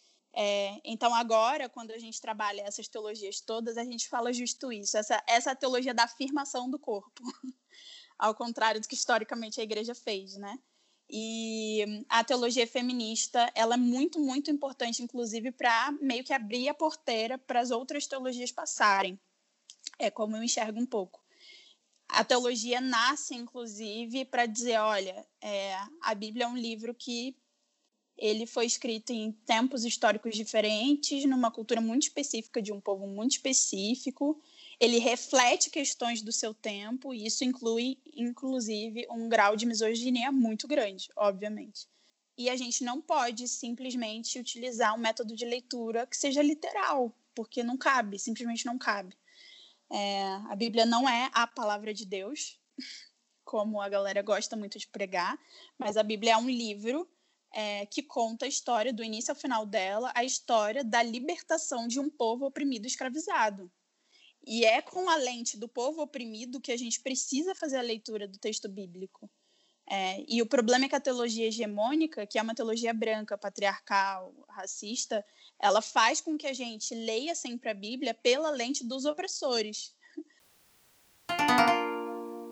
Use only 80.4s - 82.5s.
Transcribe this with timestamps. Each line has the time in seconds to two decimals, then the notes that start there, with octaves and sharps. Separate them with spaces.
81.29 F4
81.39 D4
81.48 B3
81.58 A#3
81.67 F4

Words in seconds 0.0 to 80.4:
É, então, agora, quando a gente trabalha essas teologias todas, a gente fala justo isso, essa, essa teologia da afirmação do corpo, ao contrário do que historicamente a igreja fez, né? E a teologia feminista, ela é muito, muito importante, inclusive, para meio que abrir a porteira para as outras teologias passarem. É como eu enxergo um pouco. A teologia nasce, inclusive, para dizer, olha, é, a Bíblia é um livro que ele foi escrito em tempos históricos diferentes, numa cultura muito específica de um povo muito específico. Ele reflete questões do seu tempo, e isso inclui, inclusive, um grau de misoginia muito grande, obviamente. E a gente não pode simplesmente utilizar um método de leitura que seja literal, porque não cabe, simplesmente não cabe. É, a Bíblia não é a palavra de Deus, como a galera gosta muito de pregar, mas a Bíblia é um livro é, que conta a história, do início ao final dela, a história da libertação de um povo oprimido e escravizado. E é com a lente do povo oprimido que a gente precisa fazer a leitura do texto bíblico. É, e o problema é que a teologia hegemônica, que é uma teologia branca, patriarcal, racista, ela faz com que a gente leia sempre a Bíblia pela lente dos opressores.